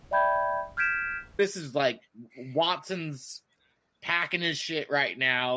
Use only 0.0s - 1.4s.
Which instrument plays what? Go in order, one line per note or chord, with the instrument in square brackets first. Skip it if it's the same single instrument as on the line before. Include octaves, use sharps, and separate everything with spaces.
[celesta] D5 E5 G5 B5 G6 G#6
F6 G6 G#6 B6 D7 E7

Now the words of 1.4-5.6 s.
This is like Watson's packing his shit right now.